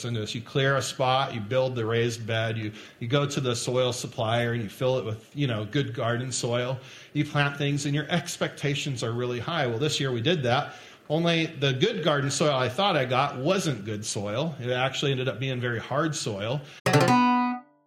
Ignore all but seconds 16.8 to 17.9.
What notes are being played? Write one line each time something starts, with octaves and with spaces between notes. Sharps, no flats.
F#3
D3
F3
B3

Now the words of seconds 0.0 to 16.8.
into this. You clear a spot, you build the raised bed, you, you go to the soil supplier and you fill it with, you know, good garden soil. You plant things and your expectations are really high. Well, this year we did that. Only the good garden soil I thought I got wasn't good soil. It actually ended up being very hard soil.